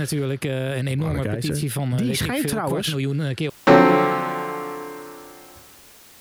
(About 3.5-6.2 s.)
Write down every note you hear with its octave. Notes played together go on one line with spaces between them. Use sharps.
D3 F3 F#3 C4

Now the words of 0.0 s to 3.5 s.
heeft natuurlijk eh, een enorme petitie van eh, Die schijnt veel, trouwens- miljoen eh, keer